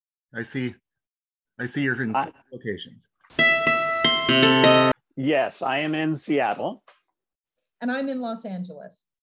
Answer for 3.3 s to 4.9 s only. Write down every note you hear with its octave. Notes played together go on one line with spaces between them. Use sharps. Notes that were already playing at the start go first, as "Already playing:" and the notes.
E5
E5
C6
C3
A4
D#5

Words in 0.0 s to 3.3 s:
I see, I see you're in I- locations.